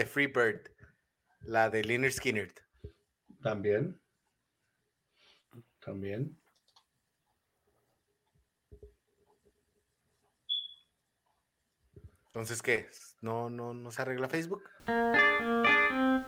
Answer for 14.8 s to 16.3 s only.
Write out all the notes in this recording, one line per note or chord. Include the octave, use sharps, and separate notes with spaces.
A#3
D4 G#4 D5
A#3
D4 G#4 D5
C4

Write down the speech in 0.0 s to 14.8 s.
Freebird, la de Leonard Skinner. También. También. Entonces, ¿qué? ¿No, no, no se arregla Facebook?